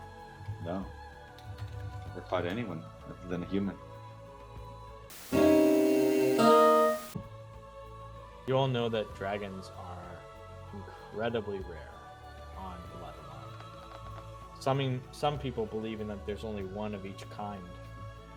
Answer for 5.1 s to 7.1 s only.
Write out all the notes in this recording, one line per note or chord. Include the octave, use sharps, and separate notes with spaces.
C3 C#4 D#4 E4
A#3 D#5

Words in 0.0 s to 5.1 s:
No. Never fought anyone than a human.